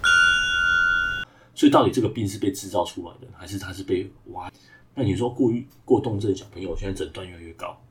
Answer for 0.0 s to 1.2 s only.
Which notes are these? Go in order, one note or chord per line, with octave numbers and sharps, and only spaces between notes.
F6 F#6 F7